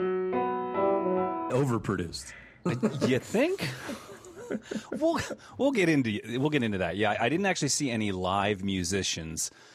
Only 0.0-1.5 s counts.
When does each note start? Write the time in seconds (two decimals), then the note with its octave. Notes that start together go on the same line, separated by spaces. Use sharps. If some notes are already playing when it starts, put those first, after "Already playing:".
Already playing: F#3
0.33 B3
0.74 G3 E4
1.03 F#3
1.17 E4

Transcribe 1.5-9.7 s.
overproduced. you think? we'll we'll get into we'll get into that. Yeah, I didn't actually see any live musicians